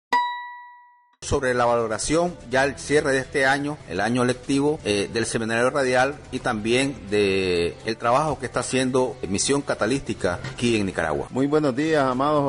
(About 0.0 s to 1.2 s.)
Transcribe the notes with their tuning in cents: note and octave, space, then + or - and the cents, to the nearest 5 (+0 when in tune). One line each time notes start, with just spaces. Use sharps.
B5 -25